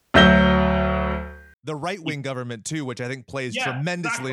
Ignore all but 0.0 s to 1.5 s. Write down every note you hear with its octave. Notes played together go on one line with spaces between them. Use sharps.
D2 F#3 E5 G6 A#6 G7